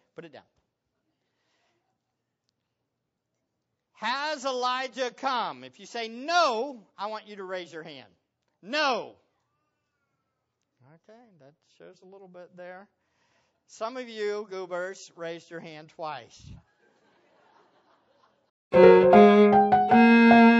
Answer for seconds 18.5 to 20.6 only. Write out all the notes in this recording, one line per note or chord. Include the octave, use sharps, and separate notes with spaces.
F#3 C5
A#4
C5
G#3 F5
G5
F#5
A#3 F#5
F5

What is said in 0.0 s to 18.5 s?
Put it down. Has Elijah come? If you say no, I want you to raise your hand. No. Okay, that shows a little bit there. Some of you, goobers, raised your hand twice.